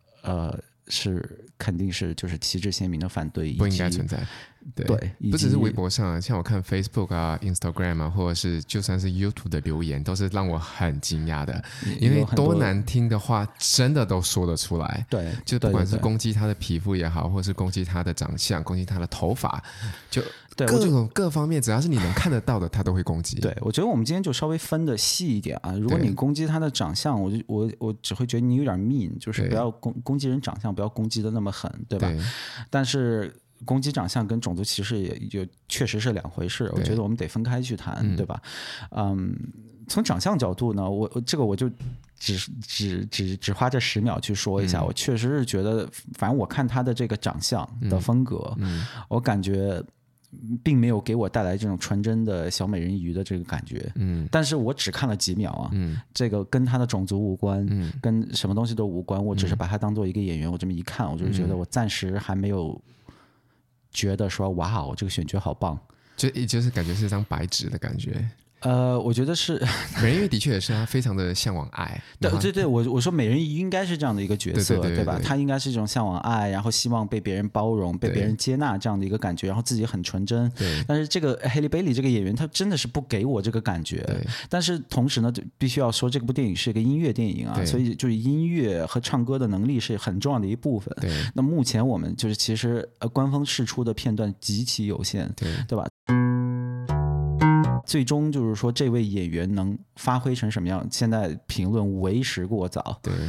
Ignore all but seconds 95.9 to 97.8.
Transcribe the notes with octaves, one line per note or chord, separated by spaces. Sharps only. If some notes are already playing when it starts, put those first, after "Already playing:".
B2
D2
D#3
B1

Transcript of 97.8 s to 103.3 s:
最终就是说这位演员能发挥成什么样，现在。评论为时过早，对。